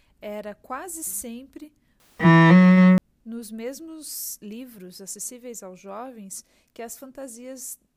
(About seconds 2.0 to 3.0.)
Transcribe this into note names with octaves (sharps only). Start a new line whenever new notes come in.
E3
F#3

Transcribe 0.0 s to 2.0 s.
era quase sempre